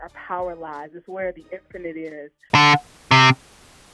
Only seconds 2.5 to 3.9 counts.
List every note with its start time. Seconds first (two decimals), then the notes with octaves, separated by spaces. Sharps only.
2.55 D3
3.11 C3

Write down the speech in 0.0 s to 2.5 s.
our power lies, it's where the infinite is.